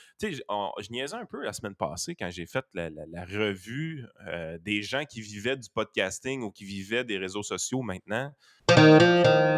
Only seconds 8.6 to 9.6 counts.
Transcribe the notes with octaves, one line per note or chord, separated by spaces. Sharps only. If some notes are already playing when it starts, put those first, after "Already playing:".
F3
D#3
F3
D#3